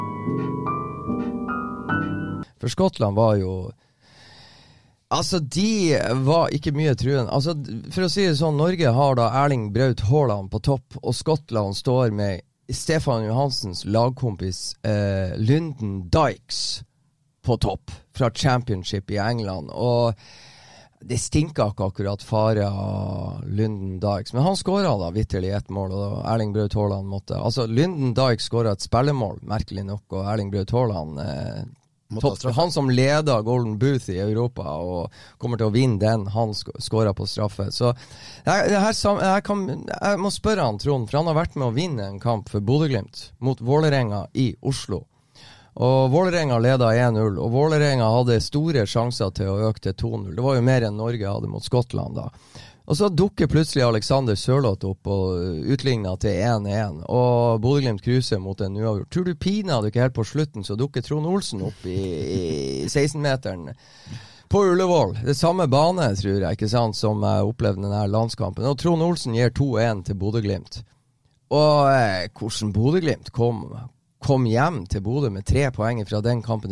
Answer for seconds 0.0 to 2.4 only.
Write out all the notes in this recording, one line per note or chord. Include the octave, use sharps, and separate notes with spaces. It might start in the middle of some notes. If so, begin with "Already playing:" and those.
Already playing: G#2 D#3 G3 A#3 B5 C#6
F1 F2 C3 D#3 G#3
C6 D6
B1 B2 G3 A#3
D#6 F6
G#1 G2 E3 G3 E6 F#6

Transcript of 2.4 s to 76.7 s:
For Skottland var jo Altså, de var ikke mye truen. Altså, for å si det sånn, Norge har da Erling Braut Haaland på topp, og Skottland står med Stefan Johansens lagkompis eh, Lyndon Dykes på topp fra championship i England. Og det stinka ikke akkurat fare av Lyndon Dykes, men han skåra da vitterlig ett mål. Og Erling Braut Haaland måtte Altså, Lyndon Dykes skåra et spillemål, merkelig nok, og Erling Braut Haaland eh, Topp, han som leder Golden Booth i Europa og kommer til å vinne den, han sk skåra på straffe. Så jeg, jeg, jeg, kan, jeg, må spørre han Trond, for han har vært med å vinne en kamp for Bodø-Glimt mot Vålerenga i Oslo. Og Vålerenga leda 1-0, og Vålerenga hadde store sjanser til å øke til 2-0. Det var jo mer enn Norge hadde mot Skottland da. Og så dukker plutselig Alexander Sørloth opp og utligna til 1-1. Og Bodø-Glimt cruiser mot en uavgjort. Tror du pinadø ikke helt på slutten så dukker Trond Olsen opp i, i 16-meteren på Ullevål. Det samme bane, tror jeg, ikke sant, som jeg opplevde denne landskampen. Og Trond Olsen gir 2-1 til Bodø-Glimt. Og eh, hvordan Bodø-Glimt kom, kom hjem til Bodø med tre poeng fra den kampen.